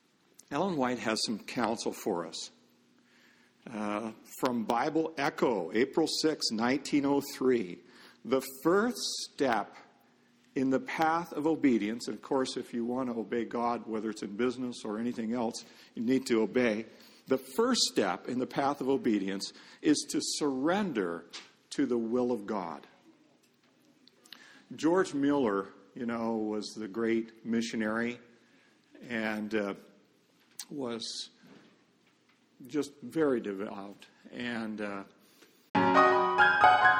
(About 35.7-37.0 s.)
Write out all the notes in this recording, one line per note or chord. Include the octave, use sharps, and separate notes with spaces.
F#2 C#4
F#4 D#5 G5 C#6 D#6
B5
G#5 F6 G6 G#6
F#5 D#6
C6 F#6 G#6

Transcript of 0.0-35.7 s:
Ellen White has some counsel for us. Uh, from Bible Echo, April 6, 1903. The first step in the path of obedience, of course, if you want to obey God, whether it's in business or anything else, you need to obey. The first step in the path of obedience is to surrender to the will of God. George Mueller you know, was the great missionary and uh, was just very devout. And uh,